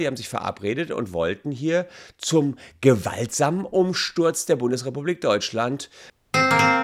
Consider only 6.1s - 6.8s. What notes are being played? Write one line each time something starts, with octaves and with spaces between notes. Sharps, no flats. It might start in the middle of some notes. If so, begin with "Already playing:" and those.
C4
A#3
C4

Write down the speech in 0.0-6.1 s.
die haben sich verabredet und wollten hier zum gewaltsamen Umsturz der Bundesrepublik Deutschland